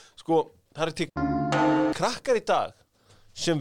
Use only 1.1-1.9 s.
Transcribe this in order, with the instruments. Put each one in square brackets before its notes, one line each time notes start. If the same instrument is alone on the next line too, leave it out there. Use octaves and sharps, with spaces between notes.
[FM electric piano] D2 C#3 F4
[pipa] C3 [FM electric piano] D#3 A4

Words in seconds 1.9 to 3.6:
krakkar í dag sem